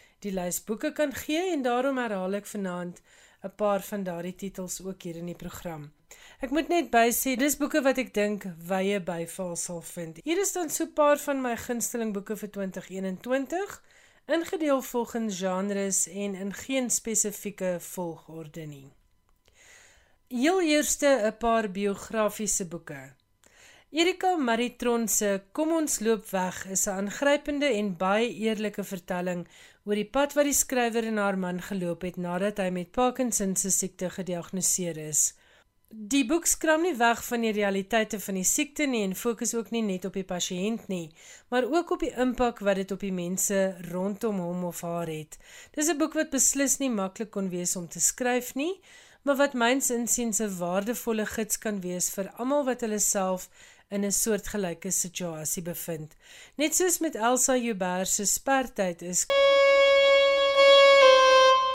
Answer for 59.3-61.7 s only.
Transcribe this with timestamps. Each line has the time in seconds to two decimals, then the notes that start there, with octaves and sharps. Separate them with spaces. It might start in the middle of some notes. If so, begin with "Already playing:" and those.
Already playing: C#5
60.56 C#5
61.02 C5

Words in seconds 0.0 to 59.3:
die lys boeke kan gee en daarom herhaal ek vanaand 'n paar van daardie titels ook hier in die program. Ek moet net by sê dis boeke wat ek dink wye byval sal vind. Hier is dan so 'n paar van my gunsteling boeke vir 2021, ingedeel volgens genres en in geen spesifieke volgorde nie. Heel eerste 'n paar biografiese boeke. Erika Maritron se Kom ons loop weg is 'n aangrypende en baie eerlike vertelling oor die pad wat die skrywer en haar man geloop het nadat hy met Parkinson se siekte gediagnoseer is. Die boek skram nie weg van die realiteite van die siekte nie en fokus ook nie net op die pasiënt nie, maar ook op die impak wat dit op die mense rondom hom of haar het. Dis 'n boek wat beslis nie maklik kon wees om te skryf nie, maar wat myns insiens 'n waardevolle gids kan wees vir almal wat hulle self in 'n soortgelyke situasie bevind. Net soos met Elsa Joubert se spertyd is